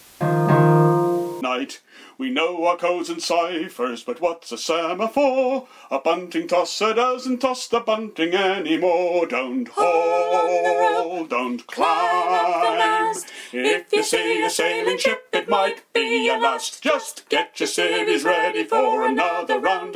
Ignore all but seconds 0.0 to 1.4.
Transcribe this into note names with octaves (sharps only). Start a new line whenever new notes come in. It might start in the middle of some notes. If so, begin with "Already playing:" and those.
D#3 F3
D#3 F3